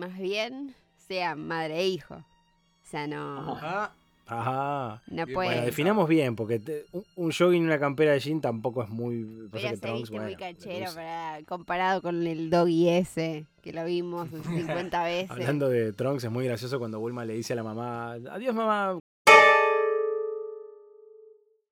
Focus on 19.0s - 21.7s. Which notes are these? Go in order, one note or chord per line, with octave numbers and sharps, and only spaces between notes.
G#4 A4 D5 D#5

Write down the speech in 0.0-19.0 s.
más bien sean madre e hijo. O sea, no, Ah, Ajá. no puede. Bueno, definamos bien, porque te- un, un jogging y una campera de jean tampoco es muy. Pero que se Trunks, viste muy bueno, canchero para- comparado con el doggy ese, que lo vimos 50 veces. Hablando de Trunks, es muy gracioso cuando Bulma le dice a la mamá: Adiós, mamá,